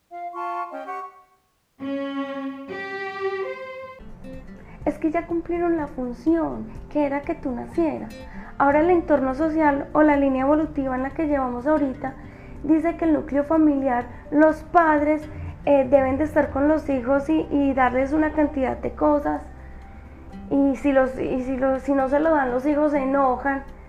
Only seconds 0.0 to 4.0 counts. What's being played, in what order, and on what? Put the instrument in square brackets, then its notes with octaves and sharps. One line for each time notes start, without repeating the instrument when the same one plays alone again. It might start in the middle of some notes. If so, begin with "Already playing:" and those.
[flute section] F4 F5
F4 A5 C6 C#6
C#4 D#5 G5
G4 F#5 C#6
[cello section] C#4
G4
C5